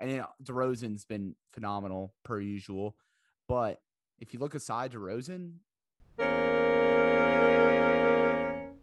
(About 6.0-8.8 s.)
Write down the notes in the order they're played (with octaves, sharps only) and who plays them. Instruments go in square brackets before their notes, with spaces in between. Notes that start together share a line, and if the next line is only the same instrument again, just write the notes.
[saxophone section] E2 A#3 C#4 A#4 C5